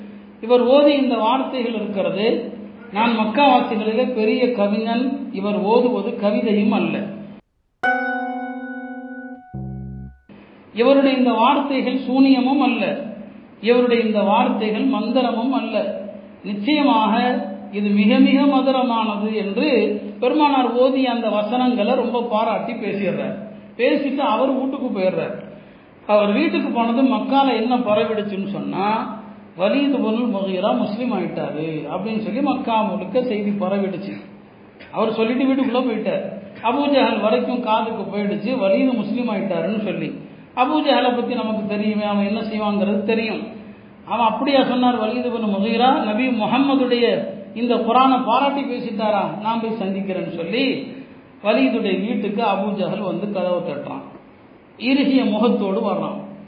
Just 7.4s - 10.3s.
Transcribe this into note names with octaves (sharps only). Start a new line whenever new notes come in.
B3 C4 F#5
C2